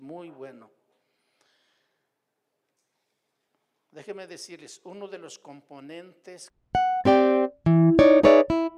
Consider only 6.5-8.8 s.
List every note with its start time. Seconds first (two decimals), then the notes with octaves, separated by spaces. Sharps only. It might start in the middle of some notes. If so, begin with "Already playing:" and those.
6.75 F#5
7.05 C4 G4 D5 G5
7.66 E3
7.99 D#4 C#5 D5
8.23 D#4 G#4 B4 C#5 D5 E5
8.50 E4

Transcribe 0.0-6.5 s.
muy bueno. Déjenme decirles, uno de los componentes